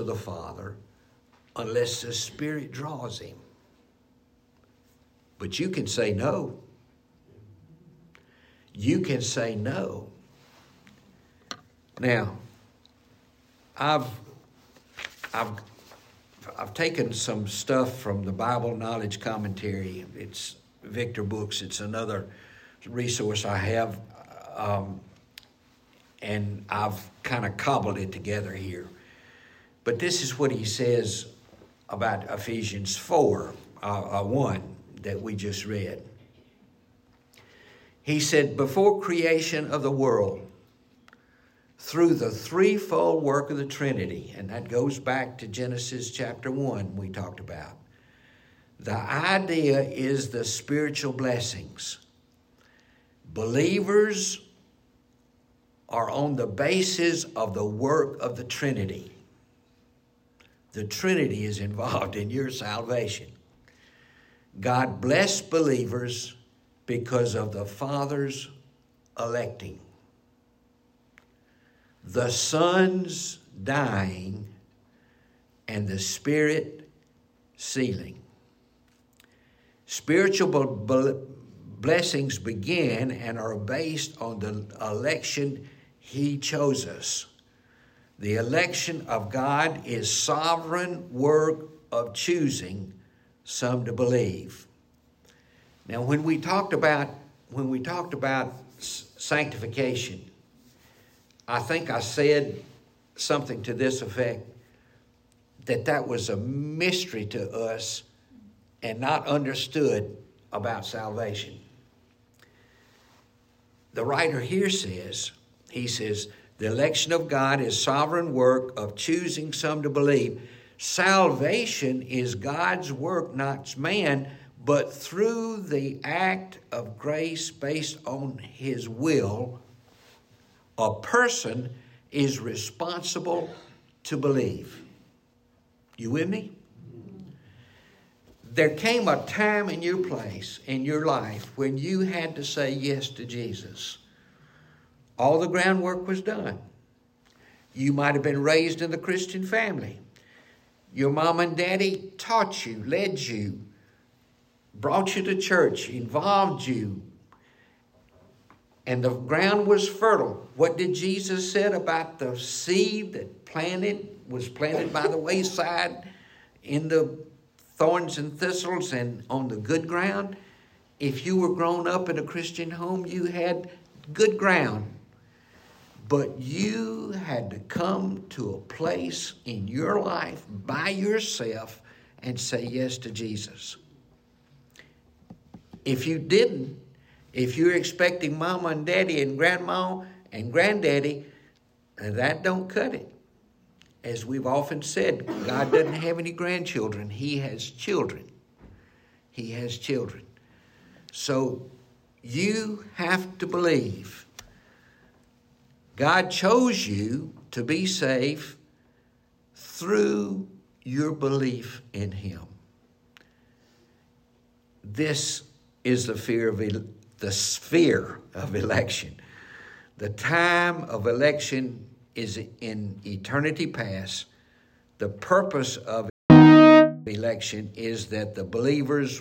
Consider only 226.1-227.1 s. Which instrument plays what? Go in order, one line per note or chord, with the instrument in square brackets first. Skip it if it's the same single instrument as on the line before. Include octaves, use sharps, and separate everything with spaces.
[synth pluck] D#3 B3 [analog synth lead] D#4